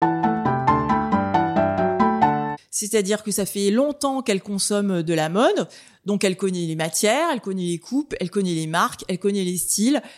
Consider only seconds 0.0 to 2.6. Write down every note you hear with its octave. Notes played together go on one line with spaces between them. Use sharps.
E3 F#5 A5
A3 F#5 A5
C3 G5 B5
D2 A5 C6
A3 G5 B5
G2 G5 B5
E3 F#5 A5
G2 E5 G5
F#3 E5 G5
A3 G5 B5
D3 F#5 A5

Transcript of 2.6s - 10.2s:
C'est-à-dire que ça fait longtemps qu'elle consomme de la mode, donc elle connaît les matières, elle connaît les coupes, elle connaît les marques, elle connaît les styles,